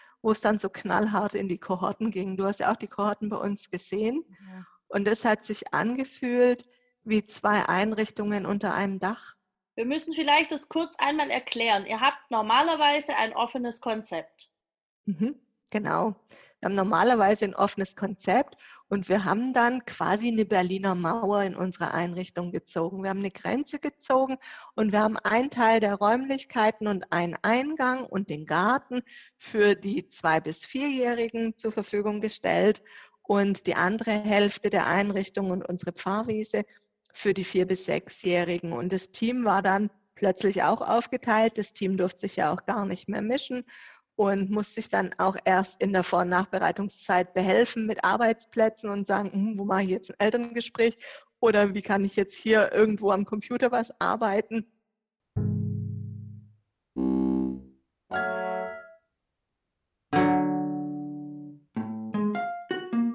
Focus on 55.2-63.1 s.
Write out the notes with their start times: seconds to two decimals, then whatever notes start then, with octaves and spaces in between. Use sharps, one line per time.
55.37 G#2 C3 E3 G#3
56.97 C2
58.11 F#3 A3 E5 F#5 F6 G#6
60.13 D3 F#3
61.76 A2
62.14 G#3
62.35 F5
62.71 F#4
62.93 A#3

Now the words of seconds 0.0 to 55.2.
wo es dann so knallhart in die Kohorten ging. Du hast ja auch die Kohorten bei uns gesehen. Ja. Und es hat sich angefühlt, wie zwei Einrichtungen unter einem Dach? Wir müssen vielleicht das kurz einmal erklären. Ihr habt normalerweise ein offenes Konzept. Mhm, genau. Wir haben normalerweise ein offenes Konzept und wir haben dann quasi eine Berliner Mauer in unsere Einrichtung gezogen. Wir haben eine Grenze gezogen und wir haben einen Teil der Räumlichkeiten und einen Eingang und den Garten für die zwei bis vierjährigen zur Verfügung gestellt und die andere Hälfte der Einrichtung und unsere Pfarrwiese für die vier bis sechsjährigen. Und das Team war dann plötzlich auch aufgeteilt. Das Team durfte sich ja auch gar nicht mehr mischen und muss sich dann auch erst in der Vor- und Nachbereitungszeit behelfen mit Arbeitsplätzen und sagen, hm, wo mache ich jetzt ein Elterngespräch oder wie kann ich jetzt hier irgendwo am Computer was arbeiten.